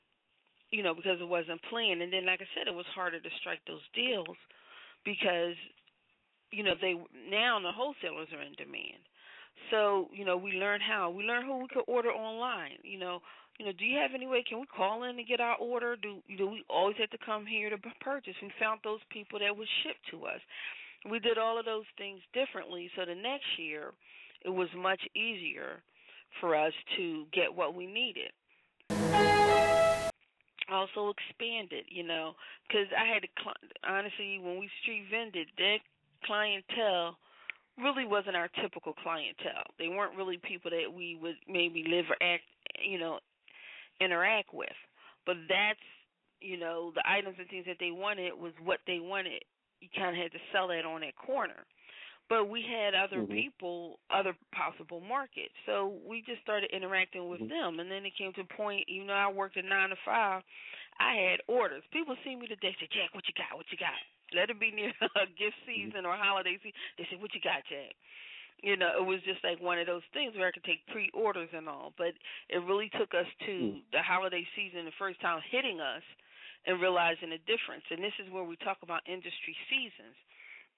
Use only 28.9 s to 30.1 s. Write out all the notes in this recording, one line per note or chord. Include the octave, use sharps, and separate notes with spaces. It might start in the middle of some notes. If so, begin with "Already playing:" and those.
Already playing: G#2 E3
G#4
E5